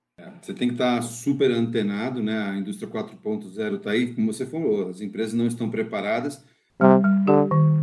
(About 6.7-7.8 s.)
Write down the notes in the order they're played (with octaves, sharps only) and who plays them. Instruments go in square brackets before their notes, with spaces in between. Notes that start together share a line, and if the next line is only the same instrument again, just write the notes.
[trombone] C3 [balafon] G3
[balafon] G3
[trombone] D3 [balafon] G4
[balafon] D#3